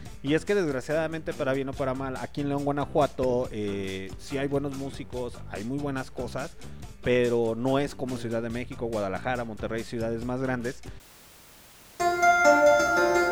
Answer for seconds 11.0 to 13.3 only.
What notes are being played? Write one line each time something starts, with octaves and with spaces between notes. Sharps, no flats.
F4
F5
D4
F5
E4
F3
F4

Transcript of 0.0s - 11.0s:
Y es que desgraciadamente para bien o para mal, aquí en León, Guanajuato, eh, sí hay buenos músicos, hay muy buenas cosas, pero no es como Ciudad de México, Guadalajara, Monterrey, ciudades más grandes,